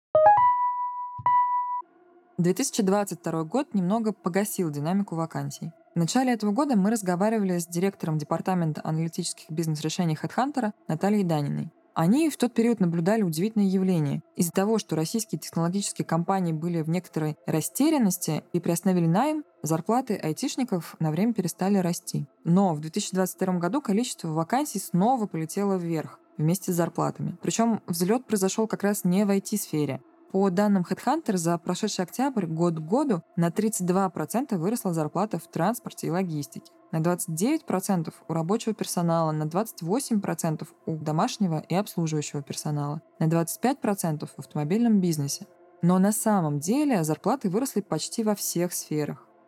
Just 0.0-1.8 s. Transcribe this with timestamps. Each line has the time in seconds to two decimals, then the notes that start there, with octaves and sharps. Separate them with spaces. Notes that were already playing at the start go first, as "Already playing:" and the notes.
0.15 D#5
0.26 G#5
0.37 B5
1.26 B5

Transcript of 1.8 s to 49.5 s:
2022 год немного погасил динамику вакансий. В начале этого года мы разговаривали с директором департамента аналитических бизнес-решений HeadHunter Натальей Даниной. Они в тот период наблюдали удивительное явление. Из-за того, что российские технологические компании были в некоторой растерянности и приостановили найм, зарплаты айтишников на время перестали расти. Но в 2022 году количество вакансий снова полетело вверх вместе с зарплатами. Причем взлет произошел как раз не в IT-сфере. По данным HeadHunter, за прошедший октябрь год к году на 32% выросла зарплата в транспорте и логистике на 29% у рабочего персонала, на 28% у домашнего и обслуживающего персонала, на 25% в автомобильном бизнесе. Но на самом деле зарплаты выросли почти во всех сферах.